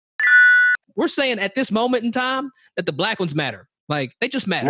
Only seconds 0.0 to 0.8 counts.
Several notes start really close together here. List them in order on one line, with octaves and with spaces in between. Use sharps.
A6 B6 F#6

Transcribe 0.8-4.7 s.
We're saying at this moment in time that the black ones matter. Like they just matter.